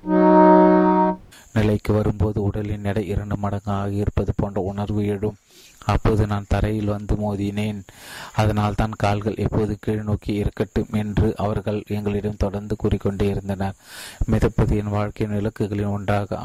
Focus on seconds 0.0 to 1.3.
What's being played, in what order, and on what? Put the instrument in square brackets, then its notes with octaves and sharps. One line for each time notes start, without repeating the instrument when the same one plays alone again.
[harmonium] F#3 D#4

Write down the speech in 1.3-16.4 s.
நிலைக்கு வரும்போது உடலின் எடை இரண்டு மடங்கு ஆகியிருப்பது போன்ற உணர்வு எழும். அப்போது நான் தரையில் வந்து மோதினேன். அதனால் தான் கால்கள் எப்போது கீழ் நோக்கி இருக்கட்டும் என்று அவர்கள் எங்களிடம் தொடர்ந்து கூறிக்கொண்டே இருந்தனர். மிதப்பது என் வாழ்க்கையின் இலக்குகளின் ஒன்றாக.